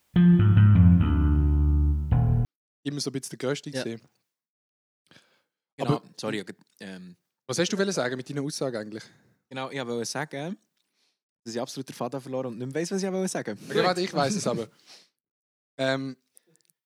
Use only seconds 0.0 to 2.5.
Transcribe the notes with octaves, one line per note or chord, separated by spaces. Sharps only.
F3
G#2
G#2
F2
D2
D#1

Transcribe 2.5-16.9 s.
immer so ein bisschen der Größte Ja. gewesen. Genau, Aber- sorry. Ähm, Was hast du wollen sagen mit deiner Aussage eigentlich? genau, ich wollte sagen, dass ich absolut den Faden verloren und nicht mehr weiss, was ich wollte sagen. Okay, warte, ich weiß es aber. Ähm,